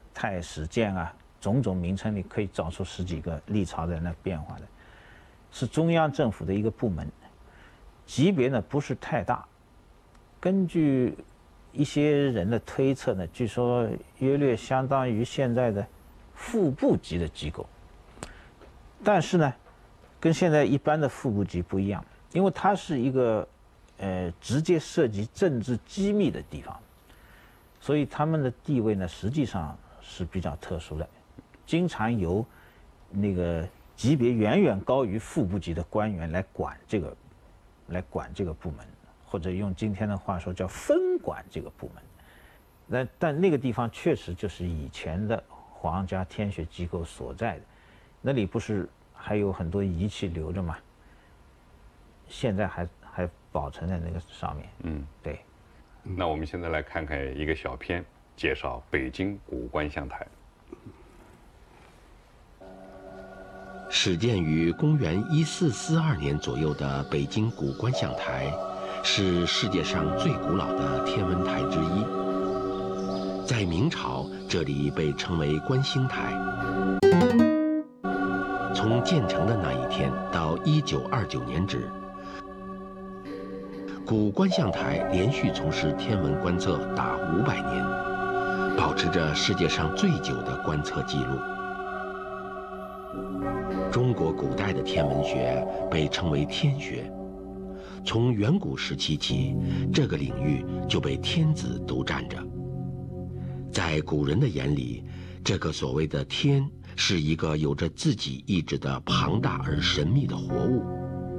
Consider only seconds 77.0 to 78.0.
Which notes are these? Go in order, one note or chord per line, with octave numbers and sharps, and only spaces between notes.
G4
F3
B3
A#3
D#4